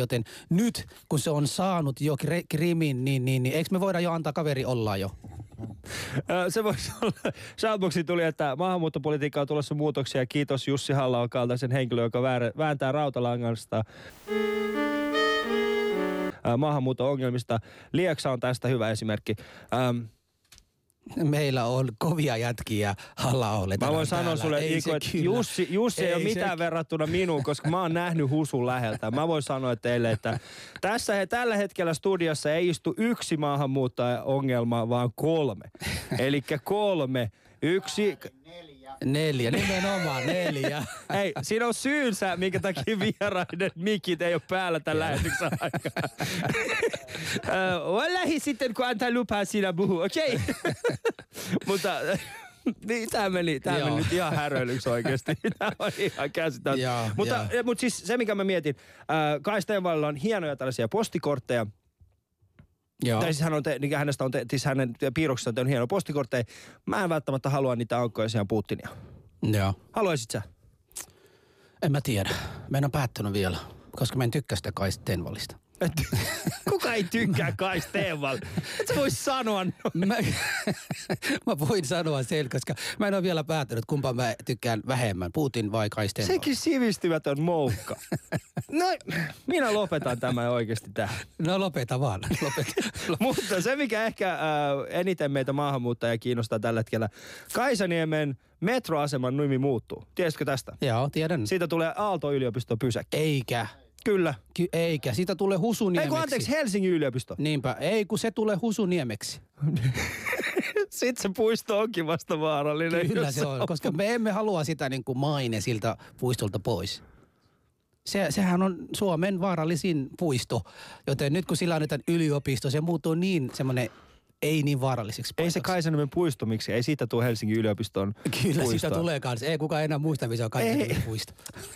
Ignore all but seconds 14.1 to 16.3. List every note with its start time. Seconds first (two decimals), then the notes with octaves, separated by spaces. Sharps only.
14.28 A3 G#4
14.75 D4
15.12 A4 D#5
15.47 A#3 G#4
15.91 F#3 D4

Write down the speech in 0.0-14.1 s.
Joten nyt, kun se on saanut jo kri- krimin, niin, niin, niin eikö me voida jo antaa kaveri olla jo? Se voisi olla. Shoutboxi tuli, että maahanmuuttopolitiikkaan on tulossa muutoksia. Kiitos Jussi halla kaltaisen henkilön, joka vääntää rautalangasta